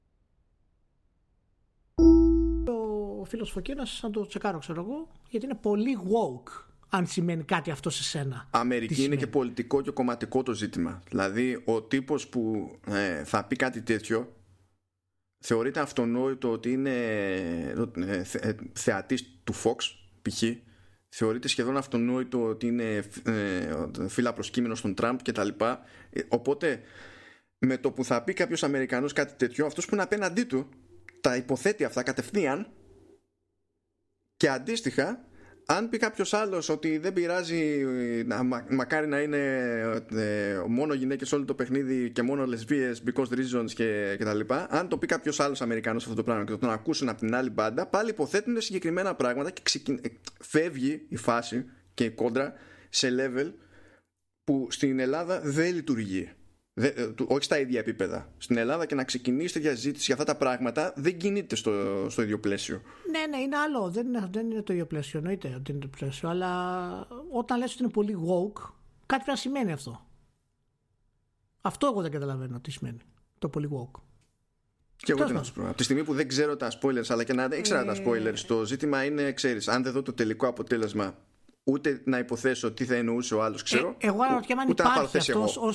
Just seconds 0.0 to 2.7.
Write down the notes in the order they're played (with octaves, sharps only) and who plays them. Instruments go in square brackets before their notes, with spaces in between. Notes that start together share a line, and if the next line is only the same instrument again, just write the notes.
[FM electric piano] A1 E4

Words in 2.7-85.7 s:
ο φίλος Φωκίνα, να το τσεκάρω, ξέρω εγώ, γιατί είναι πολύ woke. Αν σημαίνει κάτι αυτό σε σένα. Αμερική είναι και πολιτικό και κομματικό το ζήτημα. Δηλαδή, ο τύπος που ε, θα πει κάτι τέτοιο θεωρείται αυτονόητο ότι είναι ε, ε, θεατής του Fox π.χ. θεωρείται σχεδόν αυτονόητο ότι είναι ε, φύλλα προσκύμενος στον Τραμπ και τα λοιπά οπότε με το που θα πει κάποιος Αμερικανός κάτι τέτοιο αυτός που είναι απέναντί του τα υποθέτει αυτά κατευθείαν και αντίστοιχα αν πει κάποιος άλλος ότι δεν πειράζει, να, μα, μακάρι να είναι ε, μόνο γυναίκες όλο το παιχνίδι και μόνο λεσβείε, because reasons και, και τα λοιπά, αν το πει κάποιος άλλος Αμερικανό αυτό το πράγμα και το τον ακούσουν από την άλλη μπάντα, πάλι υποθέτουν συγκεκριμένα πράγματα και ξεκιν... φεύγει η φάση και η κόντρα σε level που στην Ελλάδα δεν λειτουργεί. Ε, όχι στα ίδια επίπεδα. Στην Ελλάδα και να ξεκινήσει τέτοια συζήτηση για αυτά τα πράγματα δεν κινείται στο, στο ίδιο πλαίσιο. Ναι, ναι, είναι άλλο. Δεν είναι, δεν είναι το ίδιο πλαίσιο. Εννοείται ότι είναι το πλαίσιο. Αλλά όταν λες ότι είναι πολύ woke, κάτι πρέπει να σημαίνει αυτό. Αυτό εγώ δεν καταλαβαίνω τι σημαίνει. Το πολύ woke. Και εγώ τι να σου πω. Από τη στιγμή που δεν ξέρω τα spoilers, αλλά και να δεν ήξερα τα ε, spoilers, το ζήτημα είναι, ξέρεις, αν δεν δω το τελικό αποτέλεσμα ούτε να υποθέσω τι θα εννοούσε ο άλλος, ξέρω. Ε, εγώ αναρωτιέμαι αν υπάρχει αυτός